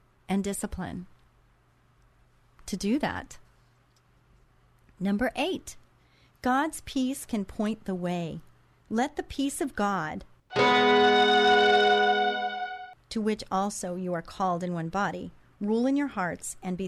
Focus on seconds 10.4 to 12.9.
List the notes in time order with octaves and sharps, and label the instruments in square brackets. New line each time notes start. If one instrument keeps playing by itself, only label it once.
[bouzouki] G#3 B3 [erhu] F#5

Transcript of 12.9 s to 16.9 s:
to which also you are called in one body, rule in your hearts and be